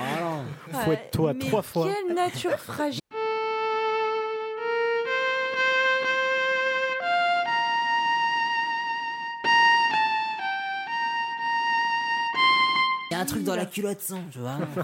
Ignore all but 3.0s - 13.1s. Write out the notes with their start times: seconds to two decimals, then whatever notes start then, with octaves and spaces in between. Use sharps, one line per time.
3.15 A4
4.59 A#4
5.08 C5
5.56 C5
6.05 C5
7.03 F5
7.50 A#5
9.45 A#5
9.94 A5
10.42 G5
10.90 A#5
11.39 A#5
12.36 C6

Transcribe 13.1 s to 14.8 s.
y a un truc dans la culotte sans, tu vois.